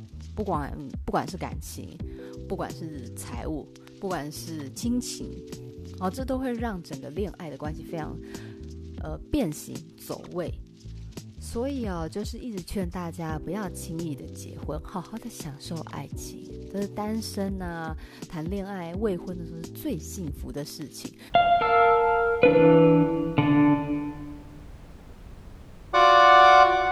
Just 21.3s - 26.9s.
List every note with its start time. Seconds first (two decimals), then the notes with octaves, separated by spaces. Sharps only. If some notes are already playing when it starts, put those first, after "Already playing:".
21.35 F5
21.61 A#4 F5 A5 E6
22.43 E3 D4 B4
23.38 D3 D4
25.94 F4 F#4 D5 F#5 D6